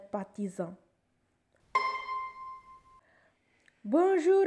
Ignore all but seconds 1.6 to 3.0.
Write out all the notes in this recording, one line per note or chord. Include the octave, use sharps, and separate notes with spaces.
C6